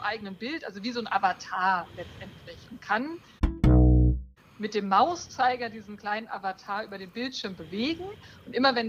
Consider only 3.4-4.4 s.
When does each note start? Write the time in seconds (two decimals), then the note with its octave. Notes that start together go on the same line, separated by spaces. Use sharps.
3.43 E4
3.64 B1